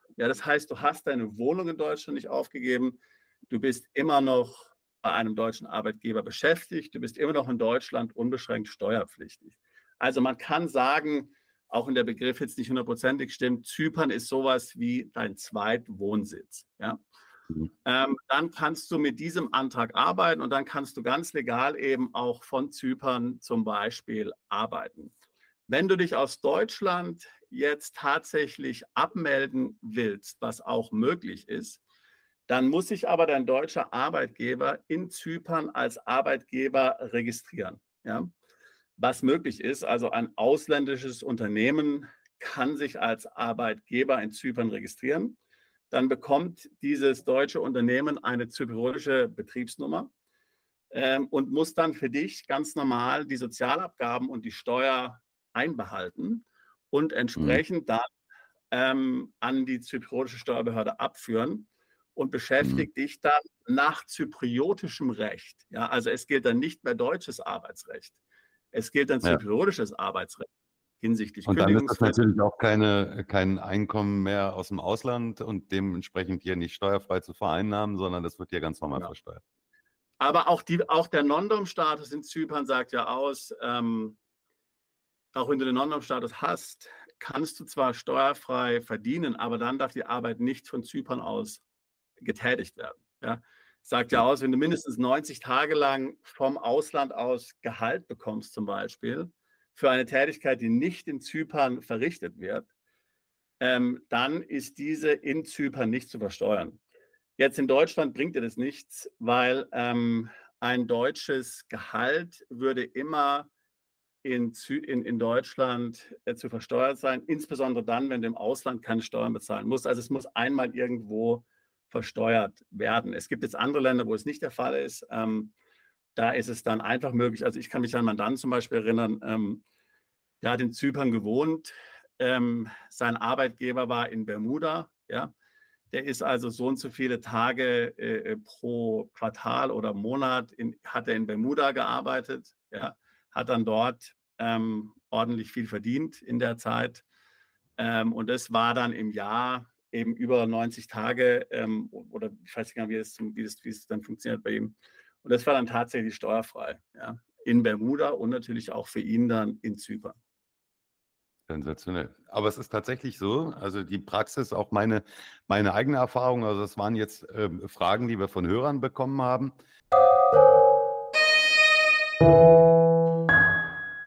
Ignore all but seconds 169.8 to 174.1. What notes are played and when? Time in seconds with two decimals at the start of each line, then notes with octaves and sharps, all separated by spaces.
169.92 C5 C#5 F5 F#5 D6 D#6
170.32 A#4 C5 C#5 G#5
171.14 D#5
172.21 E3
173.29 G#6